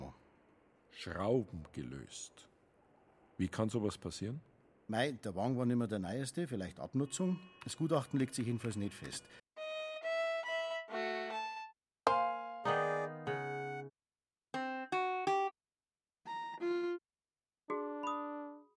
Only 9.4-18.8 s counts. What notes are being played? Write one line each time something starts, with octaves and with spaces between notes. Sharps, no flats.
D#5
E5
E5 B5
A3 F#4
A5
A#3 C5 F5 G#5 C6
D#3 B3 D#4 G#4 D5
C#3 F#5
C4
F#4
G4
A#5
F4
D4 F#4 G#4
B5 D#6